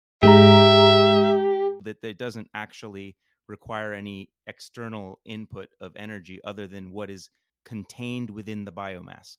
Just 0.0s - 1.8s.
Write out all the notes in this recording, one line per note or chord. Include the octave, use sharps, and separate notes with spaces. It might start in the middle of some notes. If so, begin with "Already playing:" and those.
G#2 G#3 G4 E5 A#5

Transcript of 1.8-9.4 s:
that it doesn't actually require any external input of energy other than what is contained within the biomass.